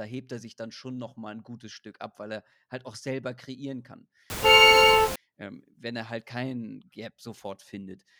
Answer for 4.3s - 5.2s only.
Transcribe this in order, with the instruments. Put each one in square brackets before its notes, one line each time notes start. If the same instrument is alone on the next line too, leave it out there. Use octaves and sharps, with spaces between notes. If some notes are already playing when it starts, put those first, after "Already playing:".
[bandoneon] A4 [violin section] C5 F6 C#7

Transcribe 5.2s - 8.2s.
ähm, wenn er halt keinen Gap sofort findet.